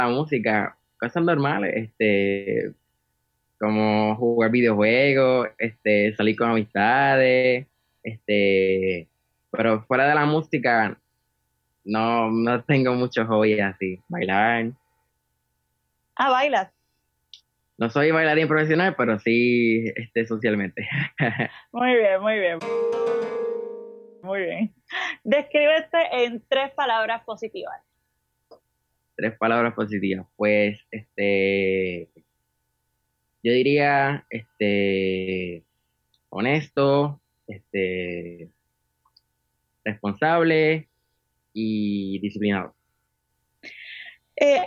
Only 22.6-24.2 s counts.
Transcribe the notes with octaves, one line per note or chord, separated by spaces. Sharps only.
G#3 A#3
A#3 C4
A3 B3
G#3 A#3